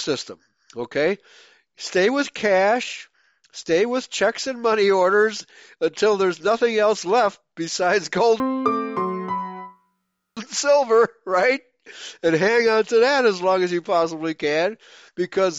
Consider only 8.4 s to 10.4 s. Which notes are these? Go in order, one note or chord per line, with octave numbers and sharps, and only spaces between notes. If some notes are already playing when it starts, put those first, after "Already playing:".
Already playing: C4 C6
A3 D6
F#3 C6
B5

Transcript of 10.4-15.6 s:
and silver, right? And hang on to that as long as you possibly can because